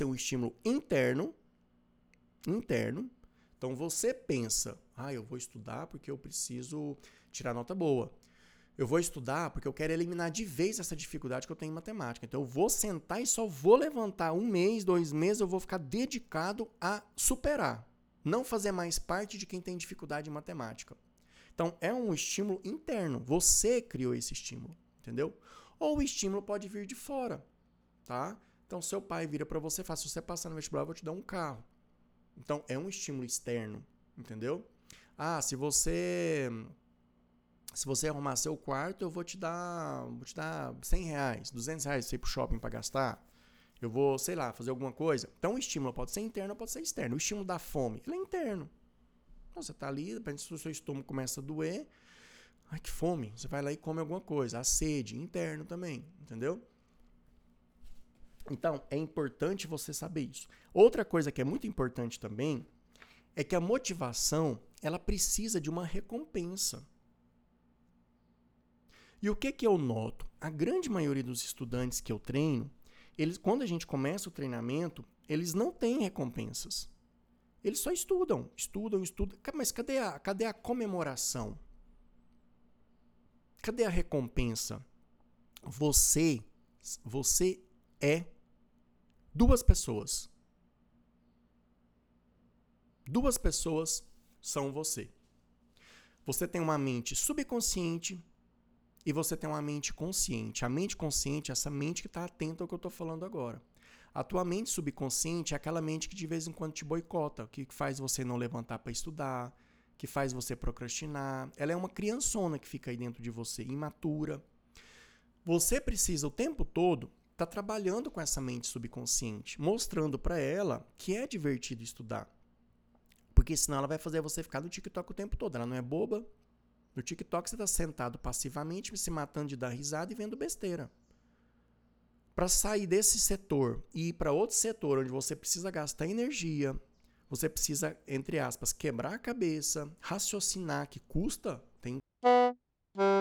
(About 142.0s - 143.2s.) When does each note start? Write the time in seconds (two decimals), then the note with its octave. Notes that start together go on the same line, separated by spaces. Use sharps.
142.25 B3
142.98 G3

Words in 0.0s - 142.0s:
um estímulo interno, interno. Então você pensa, ah, eu vou estudar porque eu preciso tirar nota boa. Eu vou estudar porque eu quero eliminar de vez essa dificuldade que eu tenho em matemática. Então eu vou sentar e só vou levantar um mês, dois meses, eu vou ficar dedicado a superar. Não fazer mais parte de quem tem dificuldade em matemática. Então é um estímulo interno. Você criou esse estímulo, entendeu? Ou o estímulo pode vir de fora, tá? Então seu pai vira para você e fala: se você passar no vestibular, eu vou te dar um carro. Então é um estímulo externo, entendeu? Ah, se você se você arrumar seu quarto, eu vou te dar, vou te dar 100 reais, 200 reais pra você ir pro shopping para gastar. Eu vou, sei lá, fazer alguma coisa. Então o estímulo pode ser interno ou pode ser externo. O estímulo da fome, ele é interno. Então, você tá ali, de se o seu estômago começa a doer, ai que fome, você vai lá e come alguma coisa. A sede, interno também, entendeu? Então, é importante você saber isso. Outra coisa que é muito importante também é que a motivação, ela precisa de uma recompensa. E o que, que eu noto? A grande maioria dos estudantes que eu treino, eles, quando a gente começa o treinamento, eles não têm recompensas. Eles só estudam, estudam, estudam. Mas cadê a, cadê a comemoração? Cadê a recompensa? Você, você é duas pessoas. Duas pessoas são você. Você tem uma mente subconsciente e você tem uma mente consciente. A mente consciente é essa mente que está atenta ao que eu estou falando agora. A tua mente subconsciente é aquela mente que de vez em quando te boicota, que faz você não levantar para estudar, que faz você procrastinar. Ela é uma criançona que fica aí dentro de você, imatura. Você precisa o tempo todo estar tá trabalhando com essa mente subconsciente, mostrando para ela que é divertido estudar. Porque senão ela vai fazer você ficar no TikTok o tempo todo. Ela não é boba, no TikTok você está sentado passivamente, se matando de dar risada e vendo besteira. Para sair desse setor e ir para outro setor onde você precisa gastar energia, você precisa, entre aspas, quebrar a cabeça, raciocinar, que custa, tem um